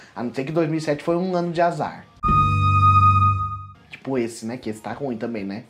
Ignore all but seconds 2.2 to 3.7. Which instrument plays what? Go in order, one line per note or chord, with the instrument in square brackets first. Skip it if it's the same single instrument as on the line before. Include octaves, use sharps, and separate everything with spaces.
[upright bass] D2 G2 [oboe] D#6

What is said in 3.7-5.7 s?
Tipo esse, né? Que esse tá ruim também, né?